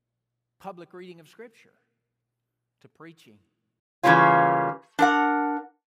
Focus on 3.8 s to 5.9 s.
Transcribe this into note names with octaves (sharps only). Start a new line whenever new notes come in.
C#3 E3 G3 A#3 C#4 F4
D4 A#4 F#5